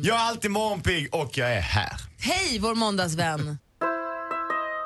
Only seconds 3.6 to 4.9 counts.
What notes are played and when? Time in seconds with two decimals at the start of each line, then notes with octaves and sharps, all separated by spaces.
3.81 E4 C5
4.31 E5
4.50 D#5